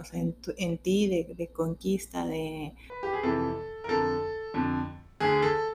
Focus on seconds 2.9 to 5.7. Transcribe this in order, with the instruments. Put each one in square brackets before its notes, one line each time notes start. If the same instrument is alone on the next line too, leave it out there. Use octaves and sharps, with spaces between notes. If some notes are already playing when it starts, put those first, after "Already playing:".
Already playing: [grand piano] B4
G4
G#4
F2 C3 E3 A4
A#4
F2 D3 A4
F2 D3
D2 D3 G#4
A4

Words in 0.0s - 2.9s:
sea, en, tu- en ti de, de conquista, de,